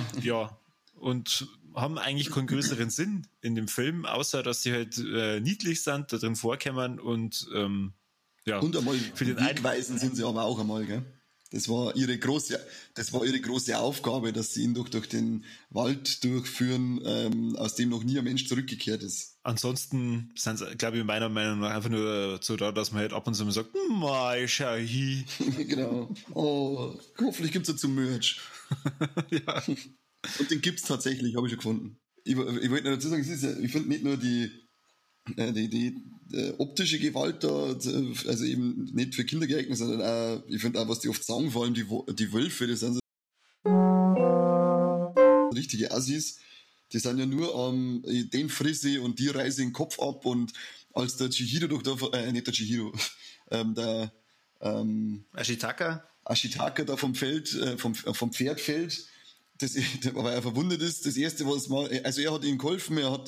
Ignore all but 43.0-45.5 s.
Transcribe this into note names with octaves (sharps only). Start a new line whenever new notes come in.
F#3 G#4
F3 B3
D4 C5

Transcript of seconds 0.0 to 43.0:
Ähm, ja, und haben eigentlich keinen größeren Sinn in dem Film, außer dass sie halt äh, niedlich sind, da drin vorkämmern und ähm, ja. Und einmal für den Wegweisen sind sie aber auch einmal, gell? Das war ihre große, das war ihre große Aufgabe, dass sie ihn durch, durch den Wald durchführen, ähm, aus dem noch nie ein Mensch zurückgekehrt ist. Ansonsten sind sie, glaube ich, meiner Meinung nach einfach nur so da, dass man halt ab und zu mal sagt, Mai, schau hi. genau. Oh, hoffentlich gibt's dazu Merch. ja. Und den gibt's tatsächlich, habe ich schon gefunden. Ich, ich wollte nur dazu sagen, ja, ich finde nicht nur die, die, die, die äh, optische Gewalt da, also eben nicht für Kinder geeignet, sondern auch, ich finde auch, was die oft sagen, vor allem die, die Wölfe, das sind so